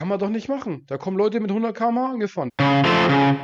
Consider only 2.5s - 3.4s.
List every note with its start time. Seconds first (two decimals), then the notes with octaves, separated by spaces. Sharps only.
2.60 C#3
2.85 F3 A3 F4 A4
3.09 C#3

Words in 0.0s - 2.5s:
Kann man doch nicht machen. Da kommen Leute mit 100 km/h angefahren.